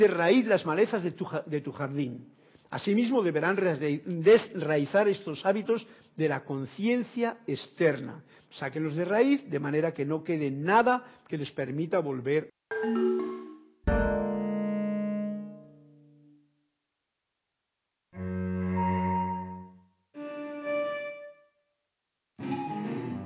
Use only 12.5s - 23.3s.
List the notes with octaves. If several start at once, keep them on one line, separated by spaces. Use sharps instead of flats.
A4
A#3
F#4
D#4
D3 G#3 A#3 F4
F#2
A#5
D4
D5
G#2 C#3 F3 C4
G#5
D#3 G#3
C#3 F3 G#3 A#3
B2 E3
G2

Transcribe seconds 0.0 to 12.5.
de raíz las malezas de tu, de tu jardín. Asimismo, deberán desraizar estos hábitos de la conciencia externa. Sáquenlos de raíz de manera que no quede nada que les permita volver